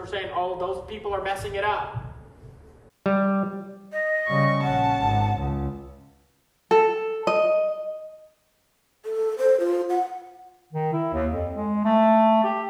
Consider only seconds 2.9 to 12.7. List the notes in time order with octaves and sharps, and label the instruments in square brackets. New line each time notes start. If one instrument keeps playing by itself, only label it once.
[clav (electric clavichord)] G3
[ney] D#5
[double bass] C#3 G3 [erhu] C#6
[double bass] A#1 C#4 [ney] F#5 [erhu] A5
[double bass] G#1
C#2
[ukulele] A4
D#5
[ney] A4
C5
F4
F#5
[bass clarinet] D#3
E4
D#2
F2
G#3
A3
G4